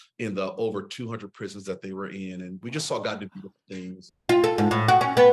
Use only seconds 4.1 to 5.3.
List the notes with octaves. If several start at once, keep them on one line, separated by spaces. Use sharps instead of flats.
F4
A4
G#2
A2
F#4
C#4
B3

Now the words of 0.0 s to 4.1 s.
in the over 200 prisons that they were in, and we just saw God do beautiful things.